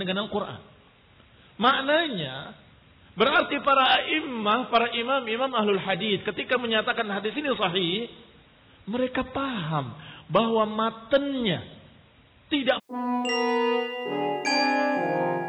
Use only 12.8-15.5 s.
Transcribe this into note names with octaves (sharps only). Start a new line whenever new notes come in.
B3
B3 A#4 B4 B6 F7
D3 F#3 G#4
G#3 C4 D4 G#5 G#6 D7
C3 D#3 F3